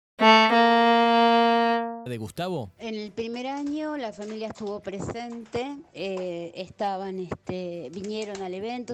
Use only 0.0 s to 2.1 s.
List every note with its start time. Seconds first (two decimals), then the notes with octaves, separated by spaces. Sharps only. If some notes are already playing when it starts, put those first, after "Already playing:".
0.21 A3
0.53 A#3